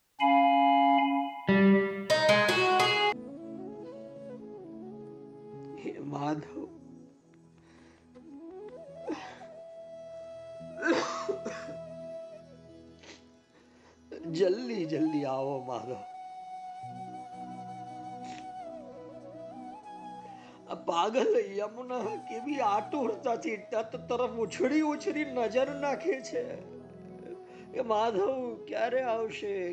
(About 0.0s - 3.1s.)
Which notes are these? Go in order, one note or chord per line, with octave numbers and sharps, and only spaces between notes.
C#4 F5 G#5 B5
G3
D#4
G#3
F#4
G#4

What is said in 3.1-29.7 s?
હે માધવ. જલ્દી જલ્દી આવો માધવ. પાગલ યમુના કેવી આતુરતાથી તત તરફ ઉછળી ઉછળી નજર નાખે છે. એ માધવ ક્યારે આવશે?